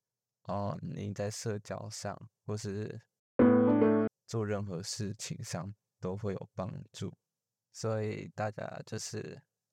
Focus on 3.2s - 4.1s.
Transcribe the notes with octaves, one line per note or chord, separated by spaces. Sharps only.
A2 B3
D4
A3